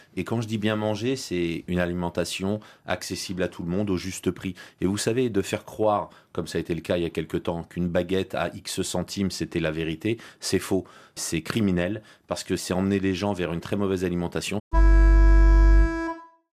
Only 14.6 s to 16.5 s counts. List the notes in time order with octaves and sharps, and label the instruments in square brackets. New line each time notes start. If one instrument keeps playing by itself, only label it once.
[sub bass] G1 [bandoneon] E4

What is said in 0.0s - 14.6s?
Et quand je dis bien manger, c'est une alimentation accessible à tout le monde au juste prix. Et vous savez, de faire croire, comme ça a été le cas il y a quelque temps, qu'une baguette à X centimes, c'était la vérité, c'est faux. C'est criminel parce que c'est emmener les gens vers une très mauvaise alimentation.